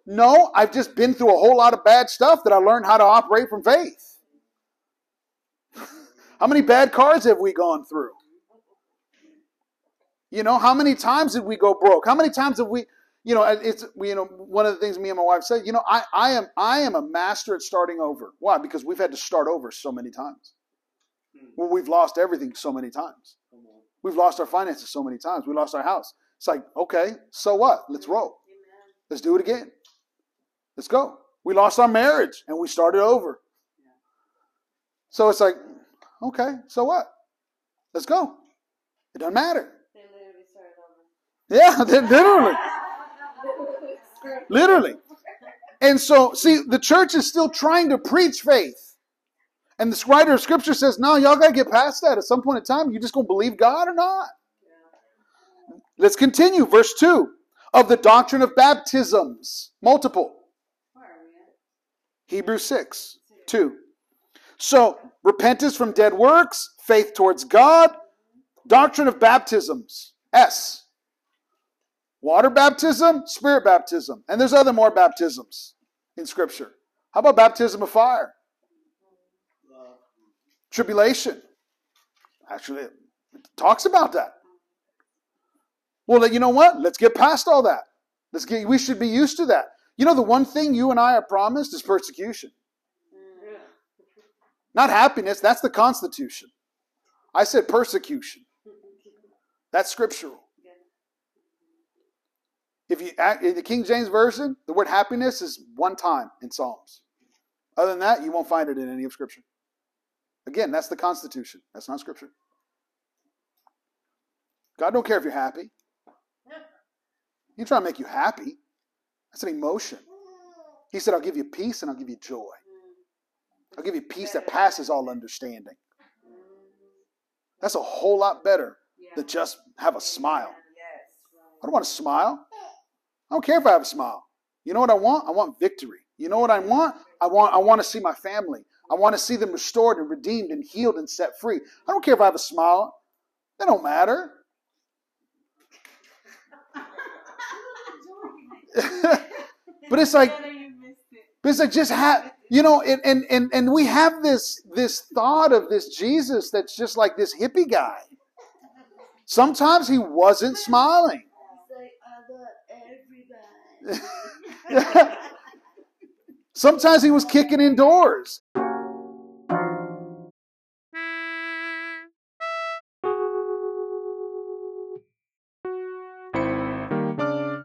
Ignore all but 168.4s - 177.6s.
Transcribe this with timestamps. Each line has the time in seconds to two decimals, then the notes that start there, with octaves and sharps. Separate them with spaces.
168.55 A#3 C#4 F#4 G4
169.49 E3 F3 D4 D#4 F4 F#4
170.95 E4
172.41 E5
173.04 F#4 G#4
175.65 F#4
176.33 G#1 C4 E4 C5 B5 C#7
176.91 D#3 G3 A#3
177.18 C#3 D4 D5 D6 F6